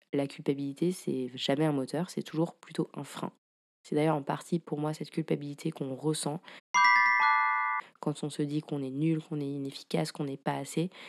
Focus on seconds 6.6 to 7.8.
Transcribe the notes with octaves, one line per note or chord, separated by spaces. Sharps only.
B5 D6 G6 C7
B6
A6
B6
A5 D6 F#6